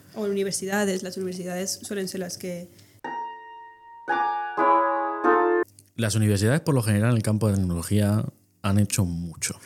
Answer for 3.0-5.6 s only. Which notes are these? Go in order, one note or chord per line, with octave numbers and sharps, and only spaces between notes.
A#5
F#5 G#5 A#5 D6
G#3 E4 C#5
D#4 F4 A4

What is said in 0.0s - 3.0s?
O en universidades, las universidades suelen ser las que...